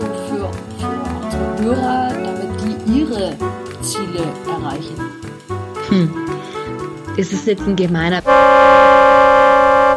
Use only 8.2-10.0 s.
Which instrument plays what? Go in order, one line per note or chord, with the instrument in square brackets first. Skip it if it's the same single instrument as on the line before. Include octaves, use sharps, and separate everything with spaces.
[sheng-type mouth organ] C#4 C5 D5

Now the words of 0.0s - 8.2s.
für, für unsere Hörer, damit die ihre Ziele erreichen? Hm. Es ist jetzt ein gemeiner